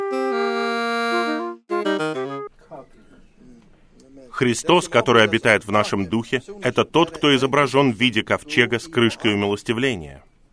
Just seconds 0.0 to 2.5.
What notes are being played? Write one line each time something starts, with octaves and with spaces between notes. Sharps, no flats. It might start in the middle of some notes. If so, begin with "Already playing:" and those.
Already playing: G4
C4
A#3
F4
D#4
F4
G#3 F4
G3 D#4
D#3
C3 G4
C#3 G#4